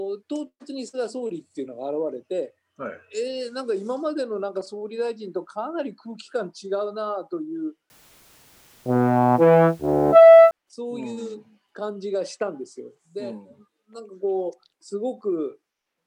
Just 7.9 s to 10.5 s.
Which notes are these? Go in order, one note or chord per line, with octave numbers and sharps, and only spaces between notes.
B2
E3
D2
E5